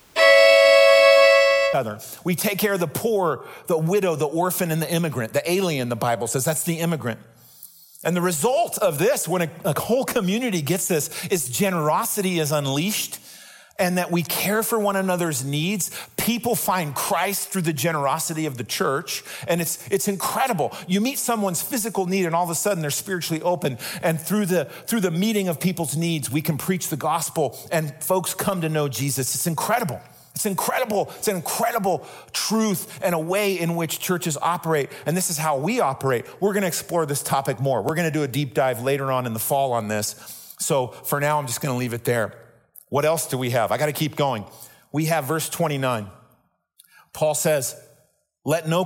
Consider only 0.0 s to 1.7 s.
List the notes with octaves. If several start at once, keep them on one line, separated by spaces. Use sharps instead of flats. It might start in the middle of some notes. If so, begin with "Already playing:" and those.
C#5 E5